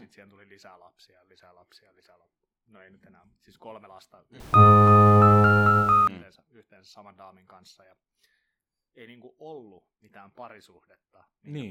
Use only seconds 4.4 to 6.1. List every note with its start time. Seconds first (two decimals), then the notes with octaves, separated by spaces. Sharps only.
4.54 G#2 D#6
4.87 D#6
5.22 E6
5.44 F6
5.66 E6
5.89 D#6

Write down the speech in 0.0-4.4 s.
sitten siihen tuli lisää lapsia, lisää lapsia, lisää lapsia. No ei nyt enää, siis kolme lasta Mm.